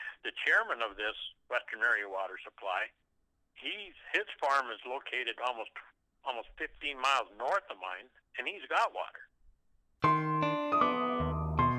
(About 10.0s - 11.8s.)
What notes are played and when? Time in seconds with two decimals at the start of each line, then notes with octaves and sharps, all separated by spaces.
10.04 D#3 C6
10.43 D4
10.72 D#6
10.81 B3 D6
11.20 D#2
11.59 B2 C6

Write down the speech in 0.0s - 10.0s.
The chairman of this Western Area Water Supply, he's his farm is located almost almost fifteen miles north of mine, and he's got water.